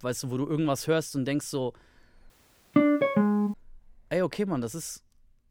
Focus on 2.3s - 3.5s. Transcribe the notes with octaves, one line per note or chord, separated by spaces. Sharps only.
D4
C#5
G#3